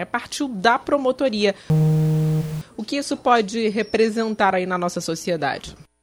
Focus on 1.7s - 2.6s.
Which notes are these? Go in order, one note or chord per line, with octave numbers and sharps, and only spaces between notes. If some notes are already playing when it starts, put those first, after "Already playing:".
Already playing: D#3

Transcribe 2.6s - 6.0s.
O que isso pode representar aí na nossa sociedade?